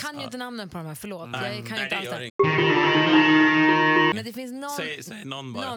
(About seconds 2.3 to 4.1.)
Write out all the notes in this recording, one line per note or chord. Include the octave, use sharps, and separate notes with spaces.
G4
D#3
D#3 F4
D3
F4
D#3
D#4
F3
D#3 D#4
D#4
F4
F4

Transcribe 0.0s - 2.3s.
kan ju inte namnen på de här, förlåt. Nej. jag kan Nej, inte gör det.